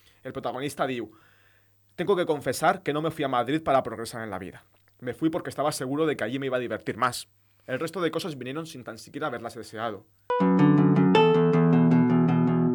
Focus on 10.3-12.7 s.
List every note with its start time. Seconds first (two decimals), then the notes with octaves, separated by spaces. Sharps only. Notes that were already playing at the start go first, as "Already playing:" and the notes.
Already playing: B4
10.40 F#2
10.59 D3
10.78 F#2
10.96 F#2
11.15 E2 A4
11.34 E2
11.53 E2
11.73 B2
11.91 B2
12.10 E2
12.29 B2
12.47 E2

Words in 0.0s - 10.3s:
El protagonista diu, tengo que confesar que no me fui a Madrid para progresar en la vida. Me fui porque estaba seguro de que allí me iba a divertir más. El resto de cosas vinieron sin tan siquiera haberlas deseado.